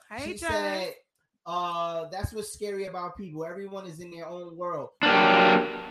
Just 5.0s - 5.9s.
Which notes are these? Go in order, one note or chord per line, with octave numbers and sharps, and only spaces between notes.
F#3 A#3 D4 G4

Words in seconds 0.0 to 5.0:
Hey, she Jess. said, "Uh, that's what's scary about people. Everyone is in their own world.